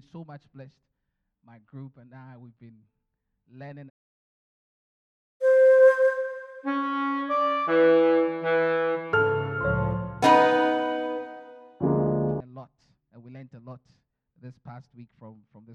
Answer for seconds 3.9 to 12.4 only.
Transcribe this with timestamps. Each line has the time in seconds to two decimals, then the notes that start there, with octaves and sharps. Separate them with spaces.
5.42 C5
6.65 C#4
7.29 D5
7.68 E3
8.42 E3
9.13 G#2 C#3 A4 F6
9.61 C#2 A2 F3 C#5 C6
10.22 B3 D#4 B4
11.80 D2 F3 G#3 A#3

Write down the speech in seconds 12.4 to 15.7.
a lot, and we learned a lot this past week from from the